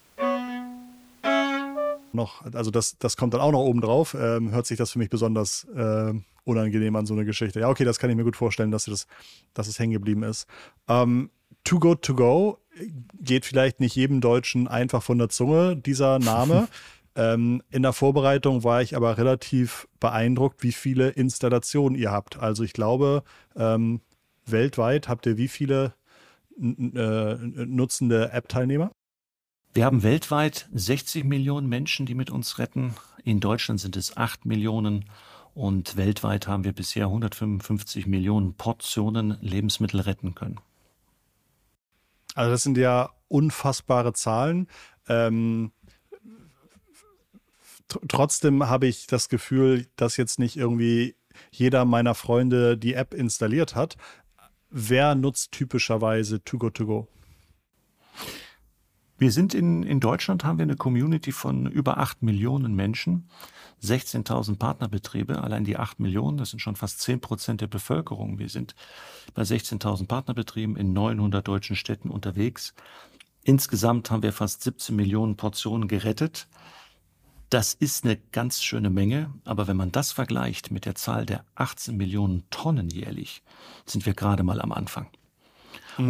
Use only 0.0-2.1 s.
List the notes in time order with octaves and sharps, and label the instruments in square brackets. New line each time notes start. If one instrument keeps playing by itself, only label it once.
[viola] B3 [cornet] C#5
[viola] C#4 [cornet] E5
[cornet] D5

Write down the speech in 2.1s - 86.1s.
noch, also das, das kommt dann auch noch oben drauf, ähm, hört sich das für mich besonders äh, unangenehm an, so eine Geschichte. Ja, okay, das kann ich mir gut vorstellen, dass, das, dass es hängen geblieben ist. Ähm, Too Good To Go geht vielleicht nicht jedem Deutschen einfach von der Zunge, dieser Name. ähm, in der Vorbereitung war ich aber relativ beeindruckt, wie viele Installationen ihr habt. Also ich glaube, ähm, weltweit habt ihr wie viele äh, nutzende App-Teilnehmer? Wir haben weltweit 60 Millionen Menschen, die mit uns retten. In Deutschland sind es 8 Millionen. Und weltweit haben wir bisher 155 Millionen Portionen Lebensmittel retten können. Also das sind ja unfassbare Zahlen. Ähm, trotzdem habe ich das Gefühl, dass jetzt nicht irgendwie jeder meiner Freunde die App installiert hat. Wer nutzt typischerweise Too Go To Go? Wir sind in, in Deutschland haben wir eine Community von über acht Millionen Menschen, 16.000 Partnerbetriebe, allein die acht Millionen, das sind schon fast zehn Prozent der Bevölkerung. Wir sind bei 16.000 Partnerbetrieben in 900 deutschen Städten unterwegs. Insgesamt haben wir fast 17 Millionen Portionen gerettet. Das ist eine ganz schöne Menge, aber wenn man das vergleicht mit der Zahl der 18 Millionen Tonnen jährlich, sind wir gerade mal am Anfang. Mhm.